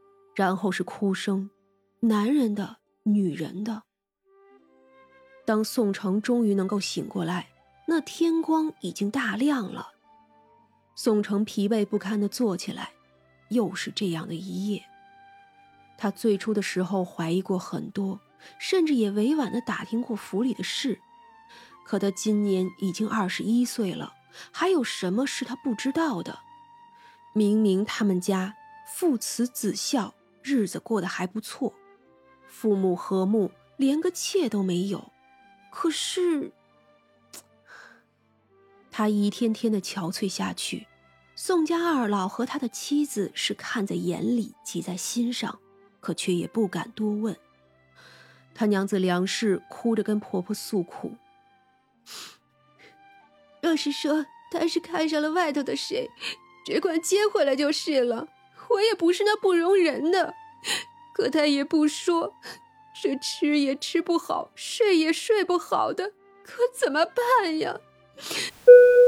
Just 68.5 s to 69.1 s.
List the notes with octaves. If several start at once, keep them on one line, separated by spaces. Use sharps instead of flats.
B4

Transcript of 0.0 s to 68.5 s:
然后是哭声，男人的、女人的。当宋城终于能够醒过来，那天光已经大亮了。宋城疲惫不堪的坐起来，又是这样的一夜。他最初的时候怀疑过很多，甚至也委婉的打听过府里的事，可他今年已经二十一岁了，还有什么是他不知道的？明明他们家父慈子孝，日子过得还不错，父母和睦，连个妾都没有。可是，他一天天的憔悴下去。宋家二老和他的妻子是看在眼里，急在心上，可却也不敢多问。他娘子梁氏哭着跟婆婆诉苦：“若是说他是看上了外头的谁。”只管接回来就是了，我也不是那不容人的。可他也不说，这吃也吃不好，睡也睡不好的，可怎么办呀？